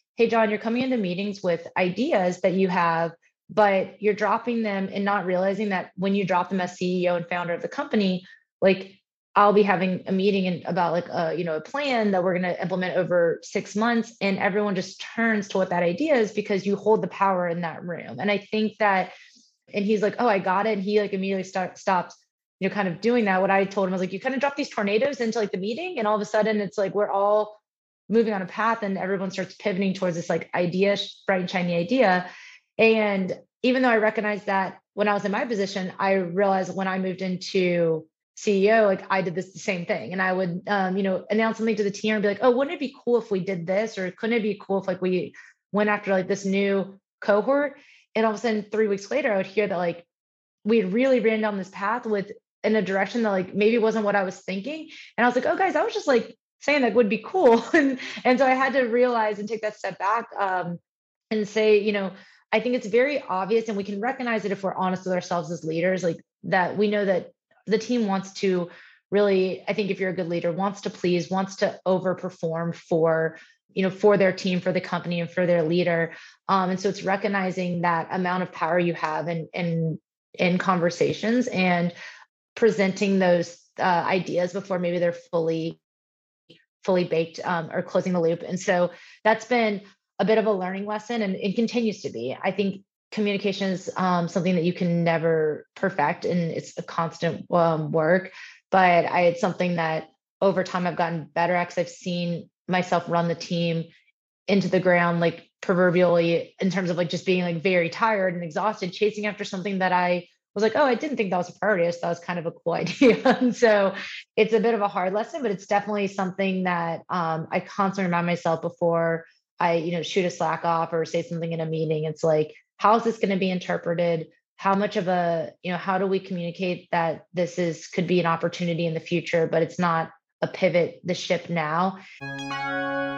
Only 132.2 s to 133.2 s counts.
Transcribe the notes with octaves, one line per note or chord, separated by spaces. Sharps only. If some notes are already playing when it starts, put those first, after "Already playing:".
Already playing: C#3 G#5
G#5
C#4 F#5